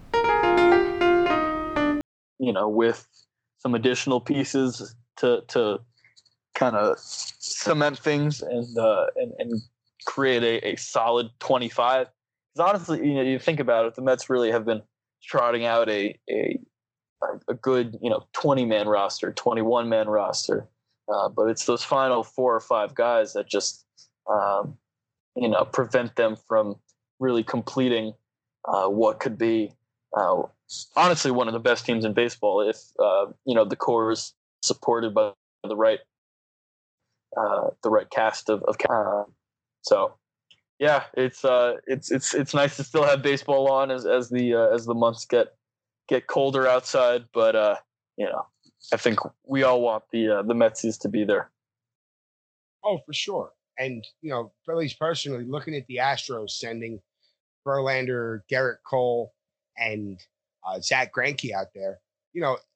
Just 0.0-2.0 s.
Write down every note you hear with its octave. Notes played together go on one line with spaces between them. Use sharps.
A#4
A#4
G#4
F4
F4
G4
F4
F4
D#4
D4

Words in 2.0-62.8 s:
you know, with some additional pieces to to kind of cement things and uh, and and create a, a solid 25. Because honestly, you know, you think about it, the Mets really have been trotting out a a a good you know 20 man roster, 21 man roster, uh, but it's those final four or five guys that just um, you know prevent them from really completing uh, what could be uh, honestly one of the best teams in baseball if uh, you know the core is supported by the right uh, the right cast of, of uh, so yeah it's uh it's it's it's nice to still have baseball on as as the uh, as the months get get colder outside but uh you know I think we all want the uh, the Metsies to be there. Oh, for sure. And you know, at least personally, looking at the Astros sending Verlander, Gerrit Cole, and uh, Zack Greinke out there, you know,